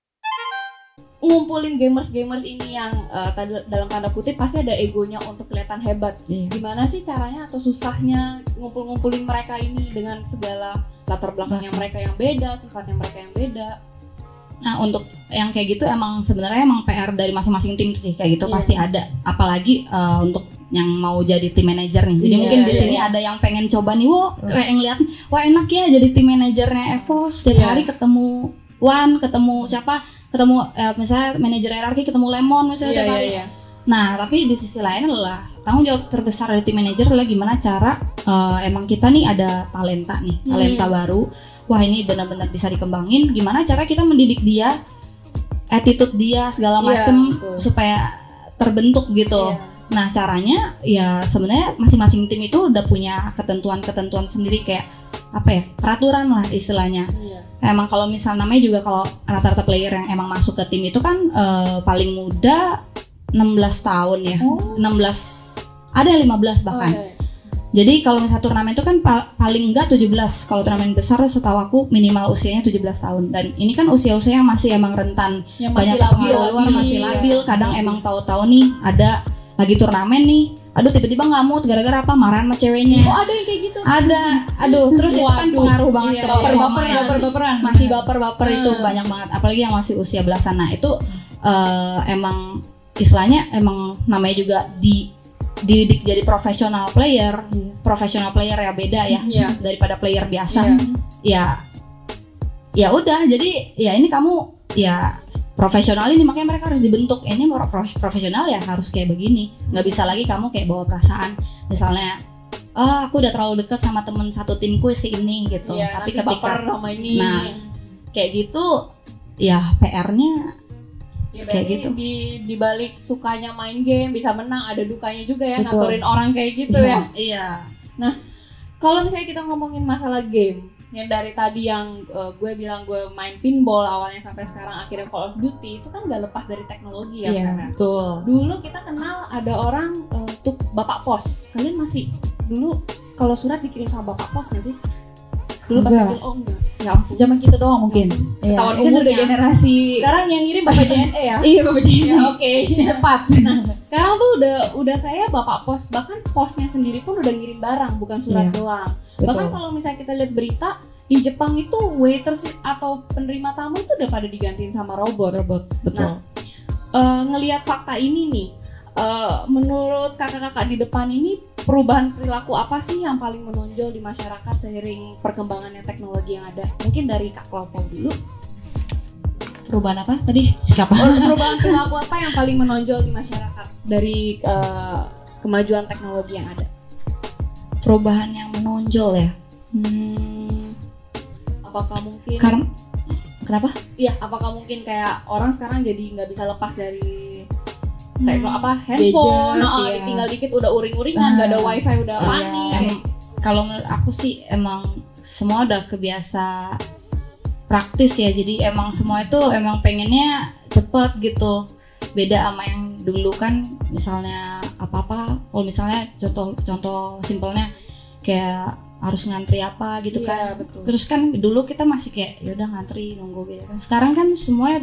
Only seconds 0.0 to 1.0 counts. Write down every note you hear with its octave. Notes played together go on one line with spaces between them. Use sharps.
A5
C6
A#4
C6
G5